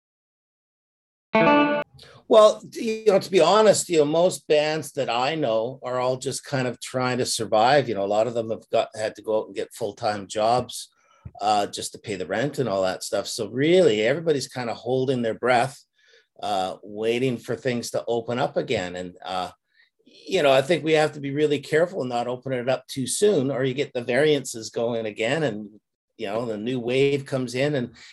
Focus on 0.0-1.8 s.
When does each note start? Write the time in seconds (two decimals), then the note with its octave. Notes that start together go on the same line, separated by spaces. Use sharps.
1.35 A3
1.41 E3
1.46 D4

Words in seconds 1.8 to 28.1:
Well you know to be honest you know most bands that i know are all just kind of trying to survive. You know a lot of them have got had to go out and get full-time jobs uh, just to pay the rent and all that stuff. So really everybody's kind of holding their breath uh, waiting for things to open up again. And uh, you know, I think we have to be really careful and not open it up too soon, or you get the variances going again, and you know, the new wave comes in, and